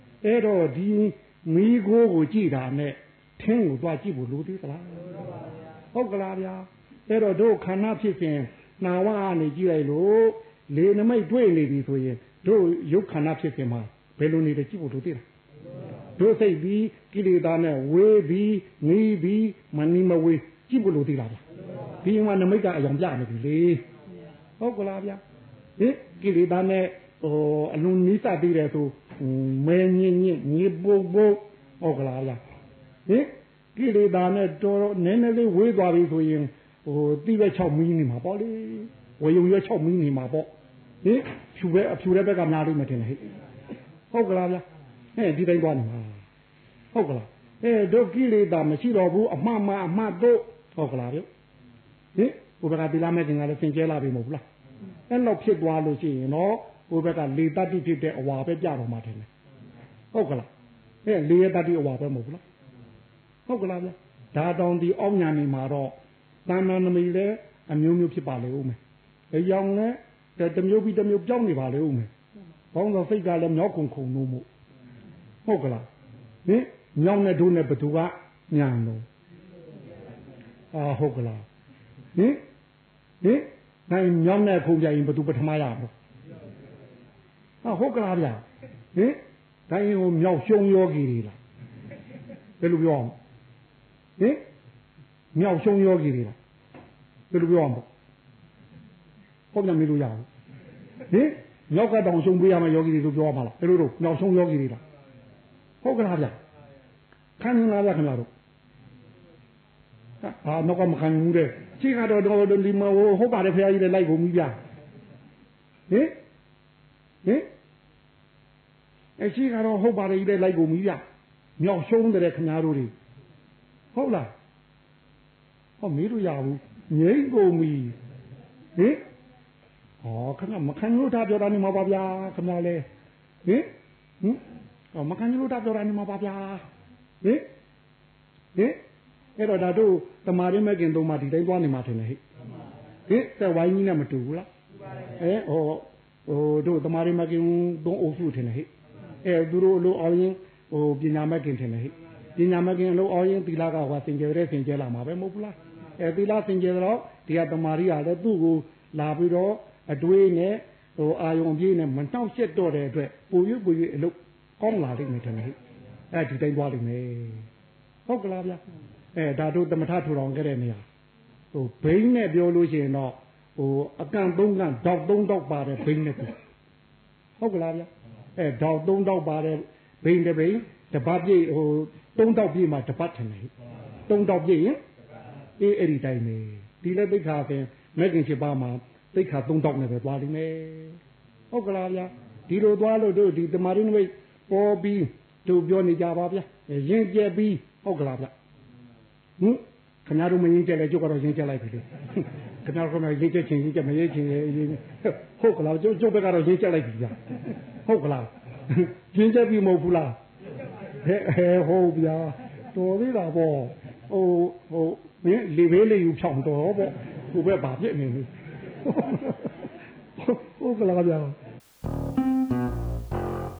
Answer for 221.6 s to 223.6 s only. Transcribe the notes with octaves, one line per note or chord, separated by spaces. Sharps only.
D#1
C4
B2
A#1
F1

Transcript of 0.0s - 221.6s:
အဲ့တော့ဒီမီးခိုးကိုကြည့်တာနဲ့ထင်းကိုသွားကြည့်ဖို့လိုသေးသလားဟုတ်ကလားဗျာအဲ့တော့တို့ခန္ဓာဖြစ်ခြင်းနာဝကနေကြည့်လိုက်လို့လေနမိတ်တွေ့နေပြီဆိုရင်တို့ရုပ်ခန္ဓာဖြစ်ခြင်းမှာဘယ်လိုနေတယ်ကြည့်ဖို့လိုသေးလားတို့စိတ်ပြီးကိလေသာနဲ့ဝေးပြီးငီးပြီးမနီမဝေးကြည့်ဖို့လိုသေးလားဗျာဒီမှာနမိတ်ကအယောင်ပြနေပြီလေဟုတ်ကလားဗျာဟင်ကိလေသာနဲ့ဟိုအလုံးနီးစပ်ပြီးတယ်ဆိုမဲညင်းညင်းညီပုတ်ပုတ်ဟုတ်ကလားဗျာဟင်ကိလေသာနဲ့တော်နည်းနည်းလေးဝေးသွားပြီဆိုရင် ဟိုတိပဲ6မီးနေမှာပေါ့လေ ဝေယုံရွက်6မီးနေမှာပေါ့ ဟင်ဖြူပဲအဖြူတဲ့ဘက်ကများလို့မတင်ဟဲ့ဟုတ်ကလားဗျာဟဲ့ဒီတိုင်းသွားနေမှာဟုတ်ကလားအဲဒုက္ခိလေသာမရှိတော့ဘူးအမှန်မှအမှန်တို့ဟုတ်ကလားဗျဟင်ဘုရားတိလာမဲ့ခင်ကလည်းသင်ကျဲလာပြီမဟုတ်ဘူးလားအဲ့လောက်ဖြစ်သွားလို့ရှိရင်တော့ဟိုဘက်ကလေတတ္တိဖြစ်တဲ့အဝါပဲကြတော့မှတယ်ဟုတ်ကလားအဲလေရတတ္တိအဝါပဲမဟုတ်ဘူးလားဟုတ်ကလားဗျဒါတောင်ဒီအောက်ညာနေမှာတော့တဏ္ဍနမီလည်းအမျိုးမျိုးဖြစ်ပါလေဦးမယ်အယောင်လည်းတမျိုးပြီးတမျိုးပြောင်းနေပါလေဦးမယ်ဘောင်းသောစိတ်ကလည်းမြောက်ခုံခုံလို့မို့ဟုတ်ကလားဟင်မြောင်းတဲ့ဒုနဲ့ဘသူကညာလို့အာဟုတ်ကလားဟင်ဟင်နိုင်မြောင်းတဲ့ခုံကြရင်ဘသူပထမရမှာဟာဟုတ်ကလားဗျာဟင်တိုင်းဟိုမြောက်ရှုံယောဂီတွေလားဘယ်လိုပြောအောင်ဟင်မြောက်ရှုံယောဂီတွေလားဘယ်လိုပြောအောင်ပေါ့ပြန်မေးလို့ရအောင်ဟင်မြောက်ကတောင်ရှုံပေးရမယ်ယောဂီတွေလို့ပြောရမှာလားဘယ်လိုတော့မြောက်ရှုံယောဂီတွေလားဟုတ်ကလားဗျာခံနေလားဗျာခင်ဗျားတို့ဟာတော့ကမခံဘူးတဲ့ခြေကတော့တော့ဒီမှာဟုတ်ပါတယ်ဖရာကြီးလည်းလိုက်ကုန်ပြီဗျာဟင်ဟင်အရှိကတော့ဟုတ်ပါတယ်ကြီးလည်းလိုက်ကုန်ပြီဗျမြောက်ရှုံးတဲ့ခင်ဗျားတို့တွေဟုတ်လားဟောမေးလို့ရဘူးငိမ့်ကုန်ပြီဟင်ဟောခင်ဗျမခံလို့တာပြောတာနေမှာပါဗျာခင်ဗျာလေဟင်ဟင်ဟောမခံလို့တာပြောတာနေမှာပါဗျာဟင်ဟင်အဲ့တော့ဒါတို့တမာရင်းမဲ့ခင်သုံးပါဒီတိုင်းသွားနေမှာထင်တယ်ဟဲ့ဟင်တဲ့ဝိုင်းကြီးနဲ့မတူဘူးလားအဲဟောဟိုတို့တမာရီမကင်သုံးအုပ်စုထင်တယ်ဟဲ့အဲသူတို့အလို့အောင်ရင်ဟိုပညာမကင်ထင်တယ်ဟဲ့ပညာမကင်အလို့အောင်ရင်သီလကဟောစင်ကြယ်တဲ့စင်ကြယ်လာမှာပဲမဟုတ်ဘူးလားအဲသီလစင်ကြယ်တော့ဒီကတမာရီကလည်းသူ့ကိုလာပြီးတော့အတွေးနဲ့ဟိုအာယုံပြေးနဲ့မနှောက်ရှက်တော့တဲ့အတွက်ပူရွပူရွအလုပ်ကောင်းလာလိမ့်မယ်ထင်တယ်ဟဲ့အဲဒီတိုင်းသွားလိမ့်မယ်ဟုတ်ကလားဗျအဲဒါတို့တမထထူထောင်ခဲ့တဲ့နေရာဟိုဘိန်းနဲ့ပြောလို့ရှိရင်တော့ဟိုအကန့်သုံးကန့်ဒေါက်သုံးဒေါက်ပါတဲ့ဘိန်းနဲ့ဟုတ်ကလားဗျအဲဒေါက်သုံးဒေါက်ပါတဲ့ဘိန်းတစ်ဘိန်းတပတ်ပြည့်ဟိုသုံးဒေါက်ပြည့်မှာတပတ်ထင်တယ်သုံးဒေါက်ပြည့်ရင်အေးအဲ့ဒီတိုင်းပဲဒီလက်သိခါပင်မက်ကင်ချစ်ပါမှာသိခါသုံးဒေါက်နဲ့ပဲသွားလိမ့်မယ်ဟုတ်ကလားဗျဒီလိုသွားလို့တို့ဒီတမာရင်းမိတ်ပေါ်ပြီးတို့ပြောနေကြပါဗျရင်ကျက်ပြီးဟုတ်ကလားဗျဟင်ခင်ဗျားတို့မရင်ကျက်လဲကျုပ်ကတော့ရင်ကျက်လိုက်ပြီလေခင်ဗျားတို့ကရေးချက်ချင်းရေးချက်မရေးချင်းရေးဟုတ်ကလားကျုပ်ကျုပ်ဘက်ကတော့ရေးချက်လိုက်ပြီဗျာဟုတ်ကလားရေးချက်ပြီမဟုတ်ဘူးလားဟဲ့ဟဲဟုတ်ဗျာတော်သေးတာပေါ့ဟိုဟိုမင်းလေဘေးလေးယူဖြောင်းတော်ပေါ့ကိုပဲဗာပြစ်နေလို့ဟုတ်ကလားဗျာ